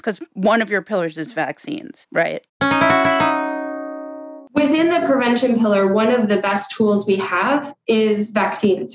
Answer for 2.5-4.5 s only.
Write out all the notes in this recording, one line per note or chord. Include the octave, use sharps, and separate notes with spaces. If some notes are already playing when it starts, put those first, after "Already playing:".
C#4
D#4
E4
F#4
E4
D#4